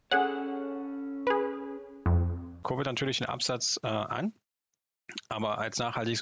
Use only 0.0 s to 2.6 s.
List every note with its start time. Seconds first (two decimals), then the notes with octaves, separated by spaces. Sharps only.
0.11 C#4 G#4 A4 C#5 F#5
1.27 G#4 B4
2.06 F2